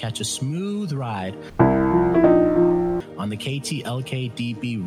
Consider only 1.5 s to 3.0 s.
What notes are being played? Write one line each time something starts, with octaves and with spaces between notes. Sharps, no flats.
C2 E4
F3
E4
A#1 D#4
F3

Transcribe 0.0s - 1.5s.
catch a smooth ride